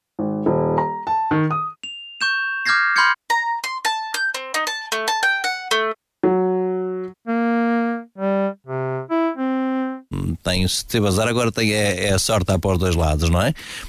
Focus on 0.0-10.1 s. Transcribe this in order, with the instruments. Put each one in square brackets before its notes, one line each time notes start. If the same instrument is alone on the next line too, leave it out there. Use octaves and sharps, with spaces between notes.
[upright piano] G#1
D#1
A#5
A5
D#3
D#6
[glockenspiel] F7
C#6 G6 E7
D6 F6 G6 G#6 A#6 C7
B5 C6 F6 G6 G#6 C#7
[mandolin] A#5
C6
A5
G6
C4
D#4
A5
A3
A5
G5
F#5
A3
[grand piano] F#3
[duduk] A#3
G3
C3
E4
C4